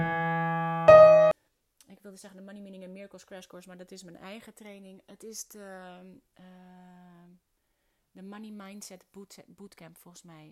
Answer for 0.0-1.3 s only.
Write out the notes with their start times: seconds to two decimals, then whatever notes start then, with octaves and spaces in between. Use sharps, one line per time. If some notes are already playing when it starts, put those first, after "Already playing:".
Already playing: E3
0.88 D#5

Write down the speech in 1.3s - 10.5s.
ik wilde zeggen de Money Meaning and Miracles Crash Course, maar dat is mijn eigen training. Het is de, uh, de Money Mindset boot, Bootcamp volgens mij.